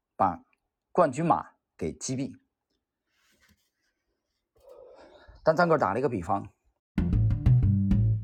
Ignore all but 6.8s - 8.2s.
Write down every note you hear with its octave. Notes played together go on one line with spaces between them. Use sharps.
F2
A1
D3
B2
G2
A1